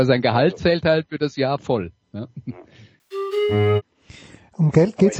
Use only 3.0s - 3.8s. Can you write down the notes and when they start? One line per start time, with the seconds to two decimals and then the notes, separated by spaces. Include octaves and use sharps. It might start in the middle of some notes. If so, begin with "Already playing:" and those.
3.12 G4
3.31 G#4
3.49 G#2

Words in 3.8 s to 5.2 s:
Um Geld Aber geht's